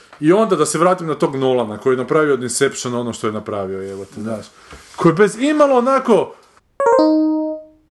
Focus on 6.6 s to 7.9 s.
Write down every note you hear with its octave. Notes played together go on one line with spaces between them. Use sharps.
C#5
A#4
C5
D#4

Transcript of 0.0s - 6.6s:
I onda da se vratim na tog Nolana koji je napravio od Inceptiona ono što je napravio, evo te, znaš. Koji bez imalo onako